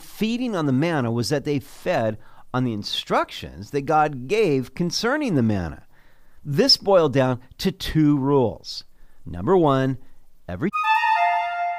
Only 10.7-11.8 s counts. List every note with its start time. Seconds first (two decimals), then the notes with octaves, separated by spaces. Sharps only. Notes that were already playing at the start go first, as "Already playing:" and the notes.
10.74 D#6
10.85 A5
10.95 A#5
11.06 A5
11.16 F5